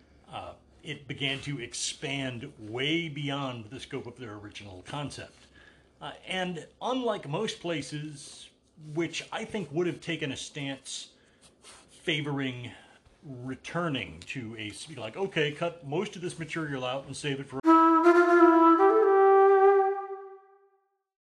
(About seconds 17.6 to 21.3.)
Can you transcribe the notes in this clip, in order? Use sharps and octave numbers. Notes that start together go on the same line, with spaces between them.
E4
F4
F4
F4
E4
G4
A4
G4